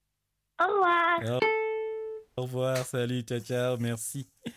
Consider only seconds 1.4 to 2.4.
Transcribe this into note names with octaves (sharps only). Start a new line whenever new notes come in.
A4